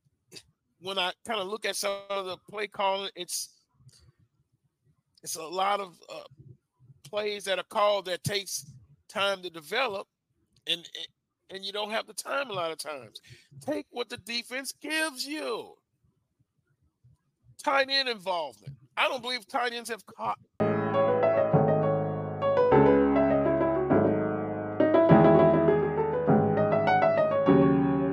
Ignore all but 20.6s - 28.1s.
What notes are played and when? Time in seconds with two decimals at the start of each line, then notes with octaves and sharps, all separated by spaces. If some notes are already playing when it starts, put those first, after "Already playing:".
Already playing: A1 A2 G#3 D#5
20.94 C#5
21.08 B4
21.23 E5
21.33 C#5
21.37 D#5
21.52 G#1 G#2 D#3 A3 C#5
21.68 D#5
21.83 C#5
22.42 C#5
22.57 B4
22.71 C#2 C#3 G#3 A4
22.86 B4
23.16 E5
23.30 D#5
23.45 E4
23.61 E4
23.76 F#4
23.90 G#1 G#2 F#3 A3 E4
24.05 D#4
24.80 D#4
24.94 E4
25.09 E2 D#3 G#3 E4
25.24 E4
25.34 F#4
25.39 E4
25.54 E4
25.68 G#4
25.83 G#4
25.97 A4
26.13 B4
26.27 A1 G#2 D#3 G#3
26.57 D#5
26.72 E5
26.87 F#5
27.02 E5
27.17 D#5
27.31 C#5
27.46 D#2 C#3 F#3 C#5
27.61 C#5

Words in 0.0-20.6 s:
when I kind of look at some of the play calling, it's it's a lot of uh, plays that are called that takes time to develop, and and you don't have the time a lot of times. Take what the defense gives you tight end involvement. I don't believe tight ends have caught